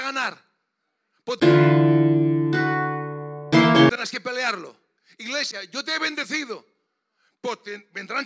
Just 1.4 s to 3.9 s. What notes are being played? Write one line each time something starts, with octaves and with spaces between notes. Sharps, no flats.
D3 E3 F4 B4
F#4 B4
E3 A#3 E4 C6
C#3 E3 C#5 C6